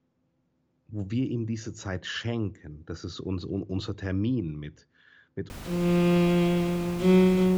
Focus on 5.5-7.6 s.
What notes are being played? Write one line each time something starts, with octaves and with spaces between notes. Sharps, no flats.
F3
F#3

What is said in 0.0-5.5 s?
wo wir ihm diese Zeit schenken, das ist uns, unser Termin mit, mit